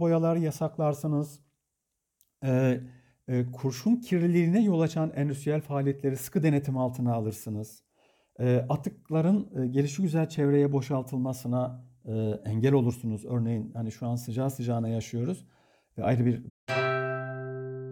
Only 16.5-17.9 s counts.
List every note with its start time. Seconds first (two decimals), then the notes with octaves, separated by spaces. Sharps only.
16.68 C3 G4 E5